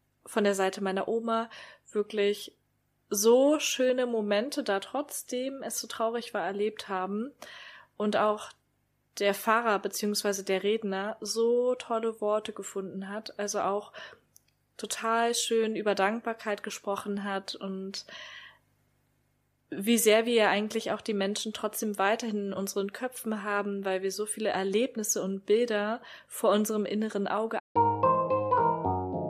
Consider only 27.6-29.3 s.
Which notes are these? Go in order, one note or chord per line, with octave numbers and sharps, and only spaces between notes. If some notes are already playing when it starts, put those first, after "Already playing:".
G#2 A#4
E3 G#3 C5
G#2 C5
B4
E3 G#3 A#4
F#2
D3 F3 G#3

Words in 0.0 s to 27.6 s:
von der Seite meiner Oma wirklich so schöne Momente da trotzdem es so traurig war erlebt haben. Und auch der Pfarrer beziehungsweise der Redner so tolle Worte gefunden hat, also auch total schön über Dankbarkeit gesprochen hat und wie sehr wir ja eigentlich auch die Menschen trotzdem weiterhin in unseren Köpfen haben, weil wir so viele Erlebnisse und Bilder vor unserem inneren Auge